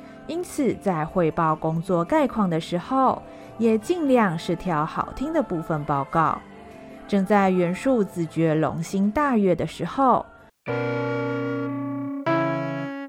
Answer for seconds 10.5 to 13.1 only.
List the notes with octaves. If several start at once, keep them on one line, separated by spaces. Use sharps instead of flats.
B2 B3 C#4 A#4 D5
C#3 E3 C#4 E4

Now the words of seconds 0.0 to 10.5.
因此在汇报工作概况的时候，也尽量是挑好听的部分报告。正在袁术自觉龙心大悦的时候，